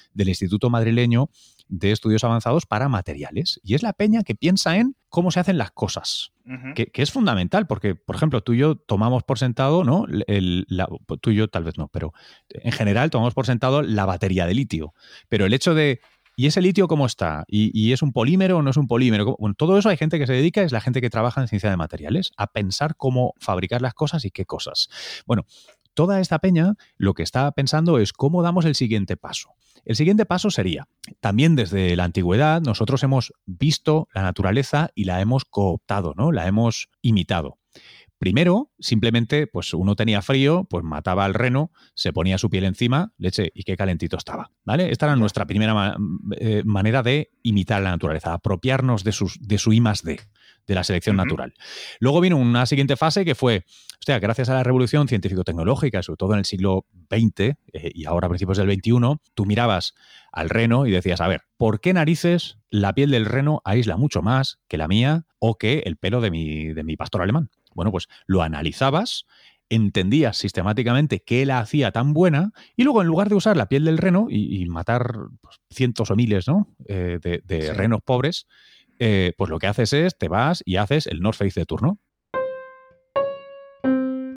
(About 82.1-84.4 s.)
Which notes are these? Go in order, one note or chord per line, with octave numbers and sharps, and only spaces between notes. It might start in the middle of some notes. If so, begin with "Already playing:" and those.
C5
C#5
C4